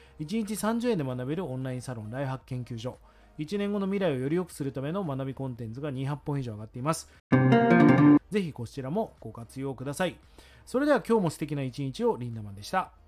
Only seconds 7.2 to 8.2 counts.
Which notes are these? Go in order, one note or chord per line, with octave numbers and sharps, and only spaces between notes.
C3
A#3
F3
D3
C3
D3